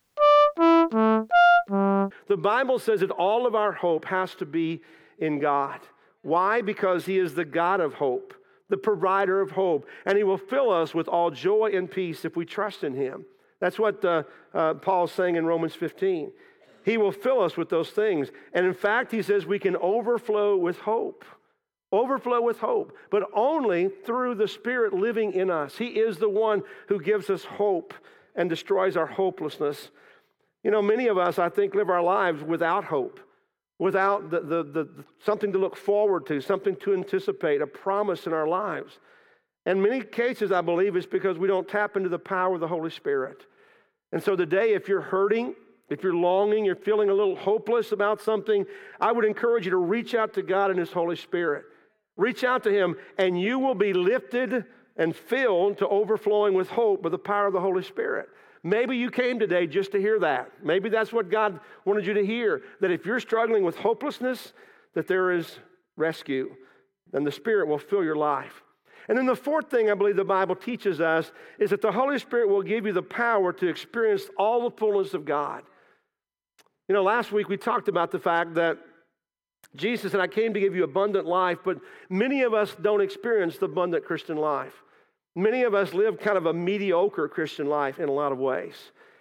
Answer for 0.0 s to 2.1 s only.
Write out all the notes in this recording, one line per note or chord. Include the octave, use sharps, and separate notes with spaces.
D5
E4
A3
F5
G3